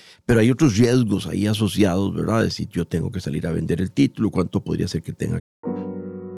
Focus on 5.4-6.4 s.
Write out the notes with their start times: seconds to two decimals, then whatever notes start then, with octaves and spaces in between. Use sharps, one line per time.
5.63 G2 F#3 B3 F#4 A#4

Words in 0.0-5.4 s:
Pero hay otros riesgos ahí asociados, ¿verdad? Es decir, yo tengo que salir a vender el título, cuánto podría ser que tenga